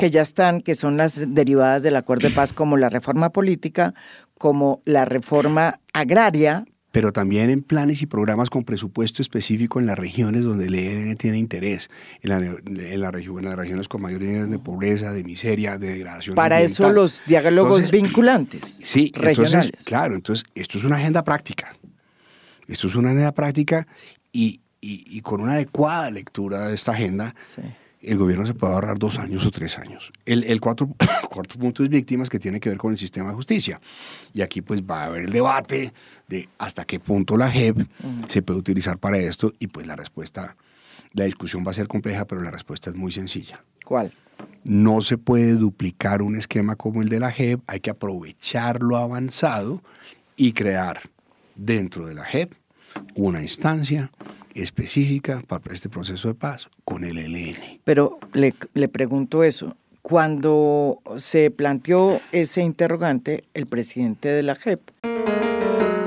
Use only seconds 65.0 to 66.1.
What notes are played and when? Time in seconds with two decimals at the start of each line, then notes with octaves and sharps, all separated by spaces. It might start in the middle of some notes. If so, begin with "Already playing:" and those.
65.04 A#3
65.15 A3
65.26 G#3 A#3
65.41 G#3 A#3
65.61 G3 A3
65.74 A3
65.80 F#3 G#3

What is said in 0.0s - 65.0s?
que ya están, que son las derivadas del acuerdo de paz, como la reforma política, como la reforma agraria, pero también en planes y programas con presupuesto específico en las regiones donde el ELN tiene interés, en, la, en, la región, en las regiones con mayor índice de pobreza, de miseria, de degradación. para eso los diálogos Entonces, vinculantes. Sí, regionales. entonces, claro, entonces esto es una agenda práctica. Esto es una agenda práctica y, y- y con una adecuada lectura de esta agenda, Sí. El gobierno se puede ahorrar dos años o tres años. El, el cuatro, cuarto punto es víctimas que tiene que ver con el sistema de justicia. Y aquí pues va a haber el debate de hasta qué punto la JEP se puede utilizar para esto y pues la respuesta, la discusión va a ser compleja, pero la respuesta es muy sencilla. ¿Cuál? No se puede duplicar un esquema como el de la JEP, hay que aprovechar lo avanzado y crear dentro de la JEP una instancia específica para este proceso de paz con el ELN. Pero le, le pregunto eso. Cuando se planteó ese interrogante, el presidente de la JEP,